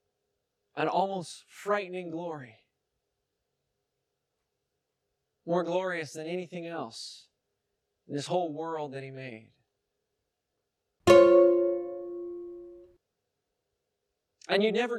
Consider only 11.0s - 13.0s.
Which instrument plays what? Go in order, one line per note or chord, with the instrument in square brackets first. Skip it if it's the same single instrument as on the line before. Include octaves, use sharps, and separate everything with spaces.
[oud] F4 C#5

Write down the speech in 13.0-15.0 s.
And you never